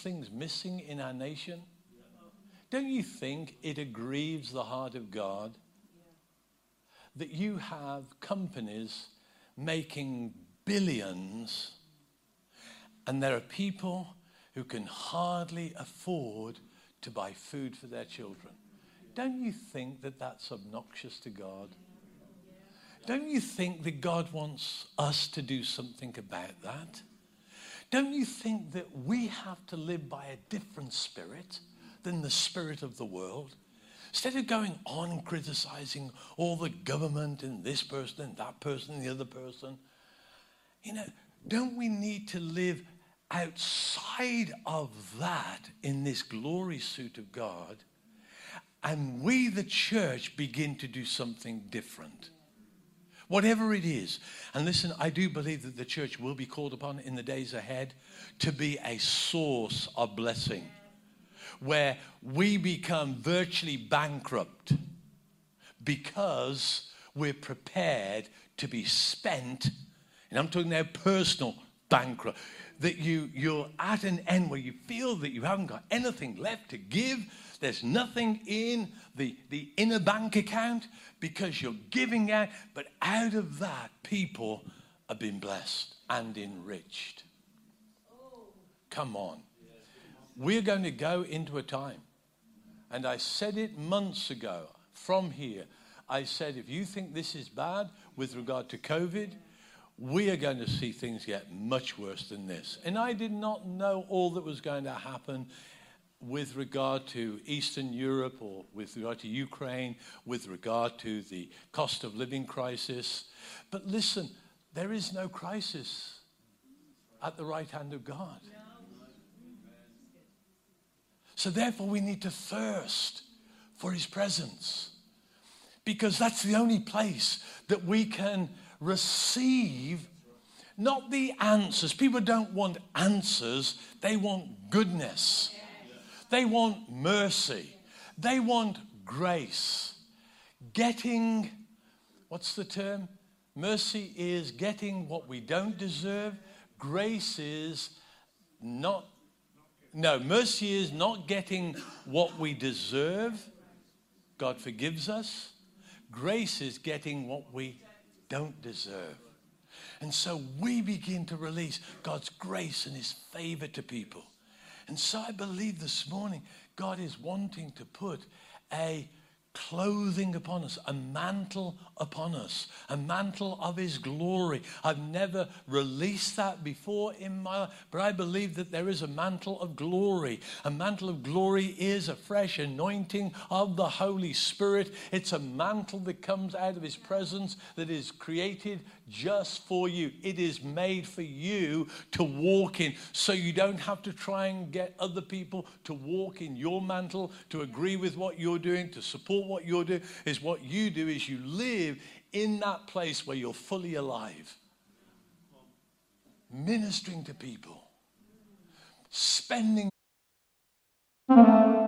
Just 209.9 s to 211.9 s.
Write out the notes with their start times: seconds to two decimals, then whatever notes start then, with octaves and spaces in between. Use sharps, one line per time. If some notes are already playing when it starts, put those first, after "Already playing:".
211.30 C4
211.36 A#3
211.42 A3